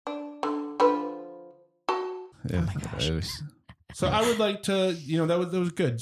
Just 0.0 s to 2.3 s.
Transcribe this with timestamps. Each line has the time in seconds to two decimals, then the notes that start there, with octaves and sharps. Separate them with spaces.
0.07 D4
0.43 D3
0.80 D3 F3 B4
1.89 F#4 A5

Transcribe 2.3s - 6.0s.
Oh my gosh. It was, So I would like to, you know, that was that was good.